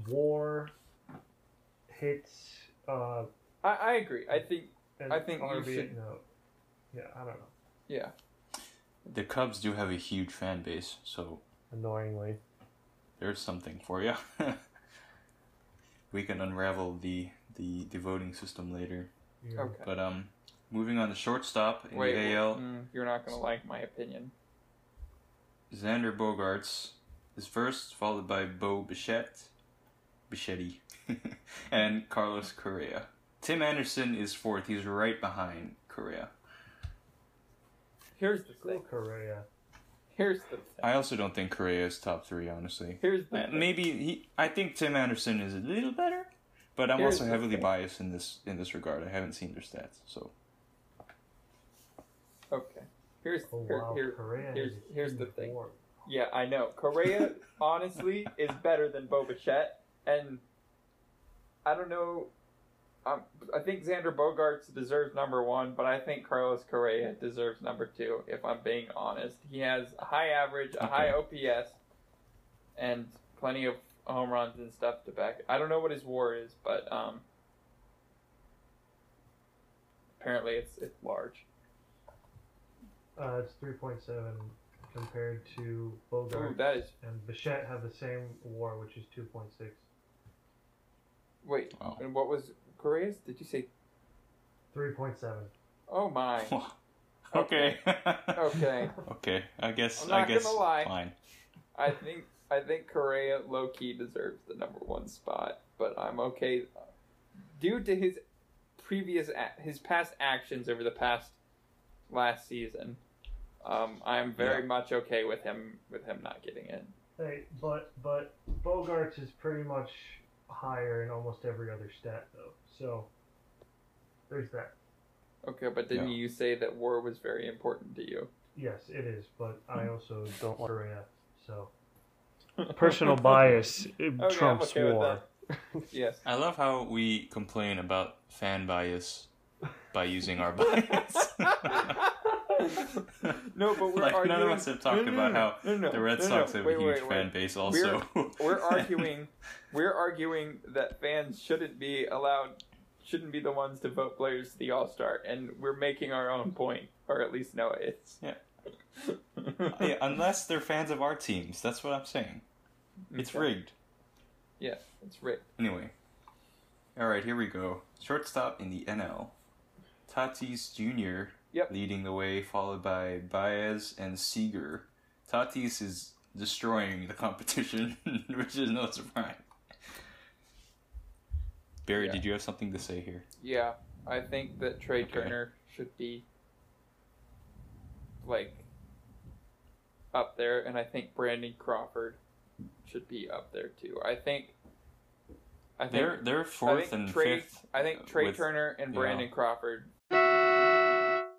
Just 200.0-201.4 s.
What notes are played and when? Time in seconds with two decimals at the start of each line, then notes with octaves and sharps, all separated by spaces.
200.11 F#4 E5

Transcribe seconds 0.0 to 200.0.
WAR hits. Uh, I, I agree. I think I think you should- No, yeah, I don't know. yeah. The Cubs do have a huge fan base, so Annoyingly, there's something for you. we can unravel the, the the voting system later. yeah. Okay. But um, moving on to shortstop in Wait, the AL, mm, you're not gonna like my opinion. Xander Bogaerts is first, followed by Bo Bichette, Bichetti, and Carlos Correa. Tim Anderson is fourth. He's right behind Correa. Here's the Go thing. Correa. Here's the thing. I also don't think Correa is top three, honestly. Here's the Uh, thing. Maybe he. I think Tim Anderson is a little better, but I'm Here's also heavily thing. biased in this in this regard. I haven't seen their stats, so Okay. Here's Oh here, wow, here, Correa. here's here's the thing. WAR. Yeah, I know. Correa honestly is better than Bo Bichette, and I don't know. Um, I think Xander Bogaerts deserves number one, but I think Carlos Correa deserves number two. If I'm being honest, he has a high average, a high OPS, and plenty of home runs and stuff to back. I don't know what his WAR is, but um, apparently it's it's large. Uh, it's three point seven compared to Ooh, Bogart that is and Bichette have the same WAR, which is two point six. wait. Oh. And what was Correa's? Did you say? Three point seven. Oh my. okay. Okay. okay. I guess. I'm not I guess. gonna lie. Fine. I think I think Correa low key deserves the number one spot, but I'm okay due to his previous his past actions over the past last season. Um, I'm very Yeah. much okay with him with him not getting in. Hey, but but Bogaerts is pretty much higher in almost every other stat though. So there's that. Okay, but didn't Yeah. you say that war was very important to you? Yes, it is, but Hmm. I also don't like Correa. So personal bias it Okay, trumps okay war. Yes. I love how we complain about fan bias by using our bias. no, but we're like arguing. none of us have talked No, no, about no, how the Red Sox have wait, a huge wait, fan wait. base. Also, we're arguing we're arguing that fans shouldn't be allowed shouldn't be the ones to vote players to the all star and we're making our own point or at least Noah is. Yeah. Yeah, unless they're fans of our teams. That's what I'm saying. It's Okay. rigged. Yeah, it's rigged. Anyway. Alright, here we go. Shortstop in the NL. Tatis Jr. Yep. leading the way, followed by Baez and Seager. Tatis is destroying the competition, which is no surprise. Barry, Yeah. did you have something to say here? Yeah, I think that Trea Okay. Turner should be like up there and I think Brandon Crawford should be up there too. I think I think They're they're I fourth think and Trea, fifth. I think Trea with- Turner and. Brandon Crawford.